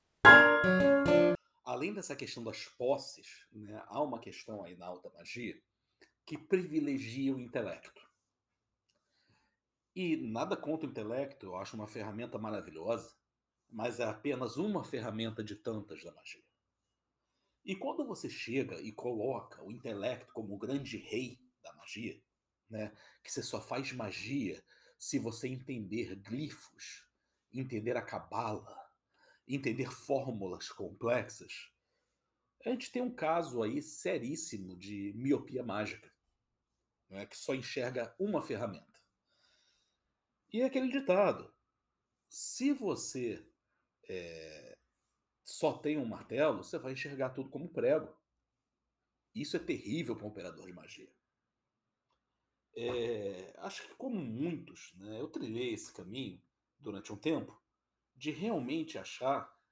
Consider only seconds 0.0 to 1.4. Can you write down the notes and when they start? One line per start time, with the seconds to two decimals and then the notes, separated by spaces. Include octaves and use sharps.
0.25 D4 A#4 C6 F6 G#6
0.64 F#3
0.80 C#4
1.06 F3 D4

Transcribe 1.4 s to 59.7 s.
Além dessa questão das posses, né, há uma questão aí na alta magia que privilegia o intelecto. E nada contra o intelecto, eu acho uma ferramenta maravilhosa, mas é apenas uma ferramenta de tantas da magia. E quando você chega e coloca o intelecto como o grande rei da magia, né? Que você só faz magia se você entender glifos, entender a cabala, entender fórmulas complexas. A gente tem um caso aí seríssimo de miopia mágica, né? que só enxerga uma ferramenta. E é aquele ditado: se você é, só tem um martelo, você vai enxergar tudo como prego. Isso é terrível para um operador de magia. É, acho que como muitos, né, eu trilhei esse caminho durante um tempo de realmente achar